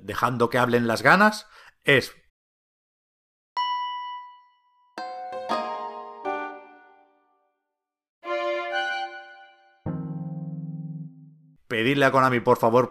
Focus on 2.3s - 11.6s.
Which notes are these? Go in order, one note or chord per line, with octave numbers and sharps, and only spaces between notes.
B5
C5 F#5
C5
A#3 G#4 D#5 A#5 C6
D4 G4 F#5
F4 D5
G5 F#6
D#3 F3 A3 C4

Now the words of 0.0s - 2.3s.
dejando que hablen las ganas, es